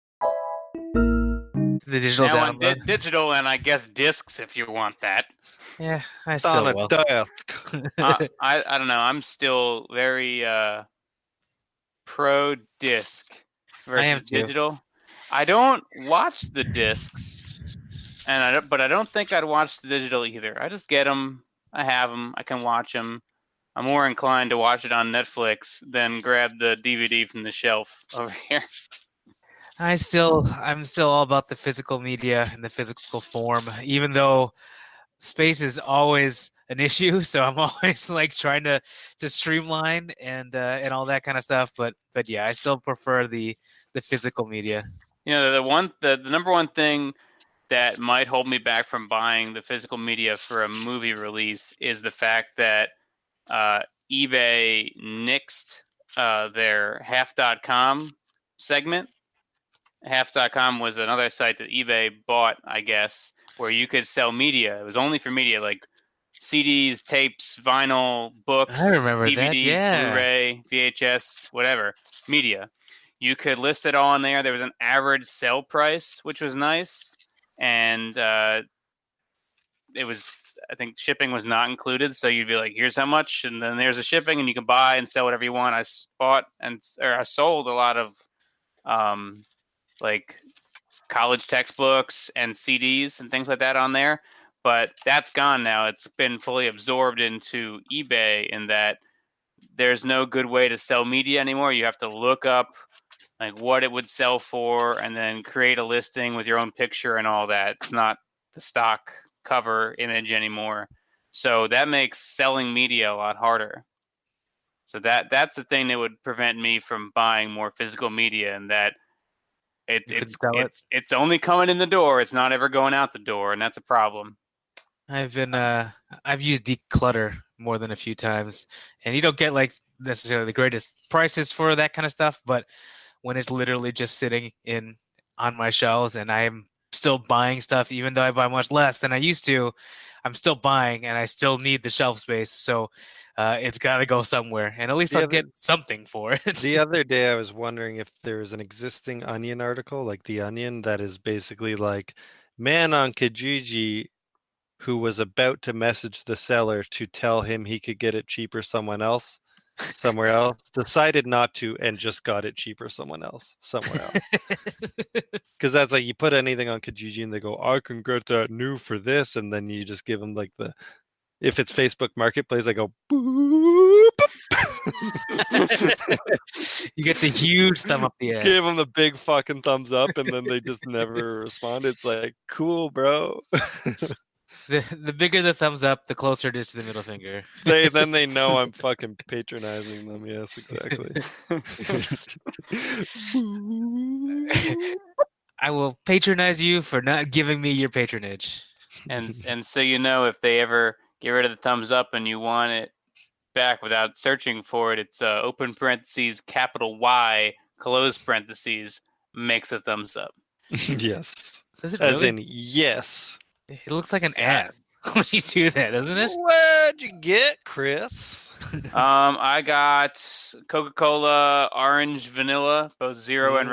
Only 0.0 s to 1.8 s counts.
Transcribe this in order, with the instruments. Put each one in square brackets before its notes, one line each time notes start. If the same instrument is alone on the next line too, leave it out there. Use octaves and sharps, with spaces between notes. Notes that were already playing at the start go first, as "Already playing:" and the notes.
[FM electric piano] C5 D5 E5 G#5 B5
E4
A1 A#3 E4 A#4 E6 F6
C#3 G3 D#4